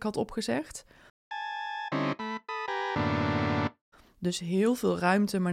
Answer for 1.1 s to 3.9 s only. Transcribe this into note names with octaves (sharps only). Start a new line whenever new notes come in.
G#5 A5
D3 G3 C4 C#4 D#4 E4
A3 B5
A4 B5 D#6
G4 B4 G#5 A#5
F#2 A2 D3 A#3 B3 D4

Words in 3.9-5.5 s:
Dus heel veel ruimte, maar